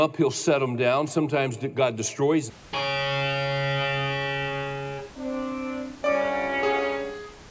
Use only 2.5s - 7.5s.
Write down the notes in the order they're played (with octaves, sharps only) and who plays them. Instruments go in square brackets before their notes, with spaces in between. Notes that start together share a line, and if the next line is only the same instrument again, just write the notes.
[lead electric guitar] G#4 C#5
[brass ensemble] C4 D4
[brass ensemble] G1 C#4 [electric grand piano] D5 D6
[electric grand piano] G#4